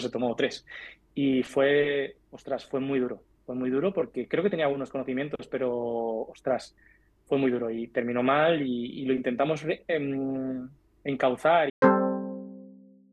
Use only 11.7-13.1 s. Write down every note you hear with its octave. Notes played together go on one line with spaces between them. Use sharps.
G3 C4 A4 C5